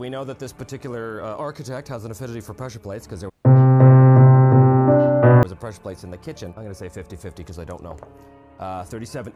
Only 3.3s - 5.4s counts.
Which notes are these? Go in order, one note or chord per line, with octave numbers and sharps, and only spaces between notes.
C3
C3
C3
C3
D4
B2